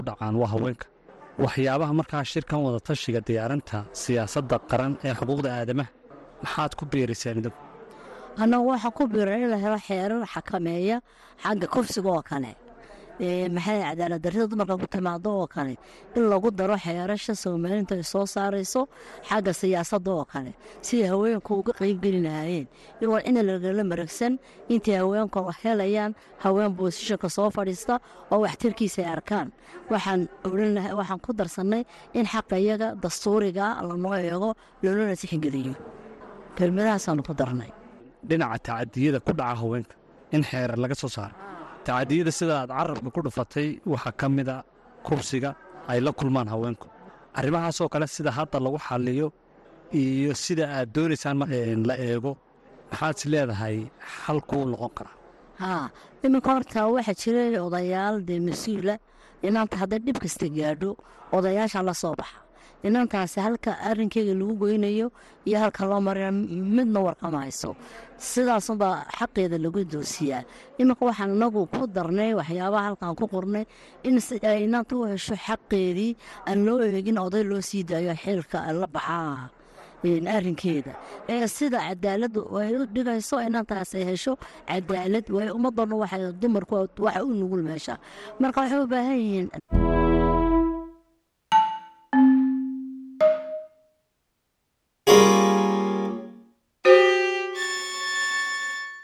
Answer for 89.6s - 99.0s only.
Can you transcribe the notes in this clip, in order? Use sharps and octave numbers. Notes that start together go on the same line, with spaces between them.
F1 E2 E4 F4
A5
C4
D#5
G3 A#3 C#4 F4 G#4
F#4 G4 C5
C#6 A6